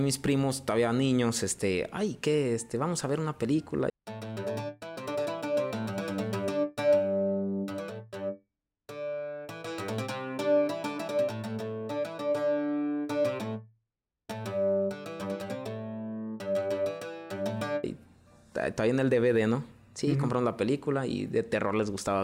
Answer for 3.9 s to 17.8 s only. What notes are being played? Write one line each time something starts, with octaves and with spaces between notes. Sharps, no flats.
A2 A3
A2 A3
G2 G3
A2 A3
D3 D4
E3 E4
C3 C4
D3 D4
D3 D4
E3 E4
D3 D4
C3 C4
A2 A3
G2 G3
E3
G2 G3
A2 A3
G2 G3
D3 D4
D3 D4
G2 G3
G2 G3
E3
A2 A3
G2 G3
D3
E3
E3
G2 G3
A2 A3
C3 C4
C3 C4
D3 D4
E3 E4
D3 D4
E3 E4
D3 D4
C3 C4
A2 A3
A2 A3
A2 A3
D3 D4
E3 E4
D3 D4
D3 D4
D3 D4
C3 C4
A2 A3
A2 A3
G2 G3
D3
E3
G2 G3
E3
G2 G3
C3 C4
A2 A3
G2 G3
G2 G3
G2 G3
E3
E3
G2 G3
A2 A3
D3 D4